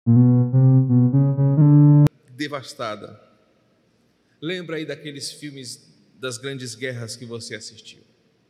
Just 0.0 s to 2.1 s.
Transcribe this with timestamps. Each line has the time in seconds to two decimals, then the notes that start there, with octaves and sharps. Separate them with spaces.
0.06 A#2
0.16 B2
0.53 C3
0.89 B2
1.13 C#3
1.37 C#3
1.57 D#3
1.61 D3